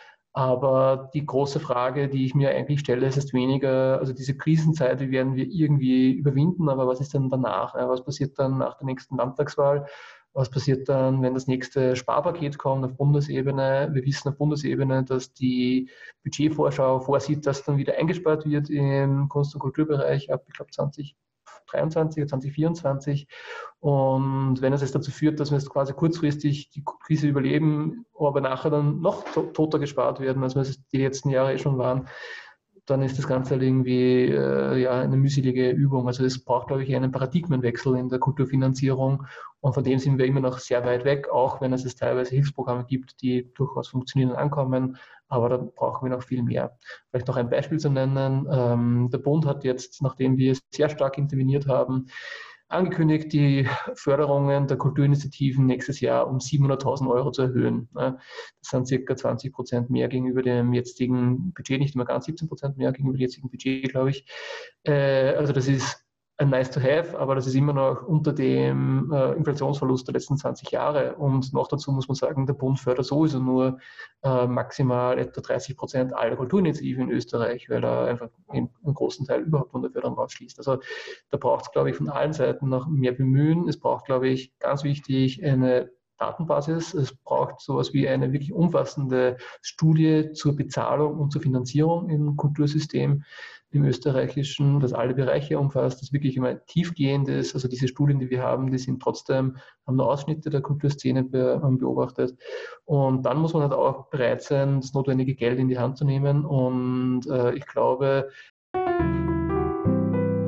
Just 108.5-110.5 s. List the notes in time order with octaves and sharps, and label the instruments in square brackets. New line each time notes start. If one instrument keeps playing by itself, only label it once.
[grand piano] F#4
F4
[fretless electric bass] D#2 C#3 F#3 [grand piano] E4
[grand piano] E4
G4
F#4
[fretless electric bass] G#2 E3 G3 C4 [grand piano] C5
[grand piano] B4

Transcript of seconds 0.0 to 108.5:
Aber die große Frage, die ich mir eigentlich stelle, ist jetzt weniger, also diese Krisenzeit, werden wir irgendwie überwinden, aber was ist denn danach? Was passiert dann nach der nächsten Landtagswahl? Was passiert dann, wenn das nächste Sparpaket kommt auf Bundesebene? Wir wissen auf Bundesebene, dass die Budgetvorschau vorsieht, dass dann wieder eingespart wird im Kunst- und Kulturbereich ab, ich glaube, 20 2023, 2024. Und wenn es jetzt dazu führt, dass wir jetzt quasi kurzfristig die Krise überleben, aber nachher dann noch toter gespart werden, als wir es die letzten Jahre eh schon waren, dann ist das Ganze halt irgendwie äh, ja, eine mühselige Übung. Also es braucht, glaube ich, einen Paradigmenwechsel in der Kulturfinanzierung und von dem sind wir immer noch sehr weit weg, auch wenn es teilweise Hilfsprogramme gibt, die durchaus funktionieren und ankommen, aber da brauchen wir noch viel mehr. Vielleicht noch ein Beispiel zu nennen. Ähm, der Bund hat jetzt, nachdem wir sehr stark interveniert haben, angekündigt, die Förderungen der Kulturinitiativen nächstes Jahr um 700.000 Euro zu erhöhen. Das sind circa 20 Prozent mehr gegenüber dem jetzigen Budget, nicht immer ganz 17 Prozent mehr gegenüber dem jetzigen Budget, glaube ich. Äh, also das ist ein nice to have, aber das ist immer noch unter dem äh, Inflationsverlust der letzten 20 Jahre. Und noch dazu muss man sagen, der Bund fördert sowieso nur äh, maximal etwa 30 Prozent aller Kulturinitiativen in Österreich, weil er einfach einen, großen Teil überhaupt von der Förderung rausschließt. Also da braucht es, glaube ich, von allen Seiten noch mehr Bemühen. Es braucht, glaube ich, ganz wichtig, eine Datenbasis. Es braucht sowas wie eine wirklich umfassende Studie zur Bezahlung und zur Finanzierung im Kultursystem im österreichischen, das alle Bereiche umfasst, das wirklich immer tiefgehend ist. Also diese Studien, die wir haben, die sind trotzdem, haben nur Ausschnitte der Kulturszene ähm, beobachtet. Und dann muss man halt auch bereit sein, das notwendige Geld in die Hand zu nehmen. Und äh, ich glaube,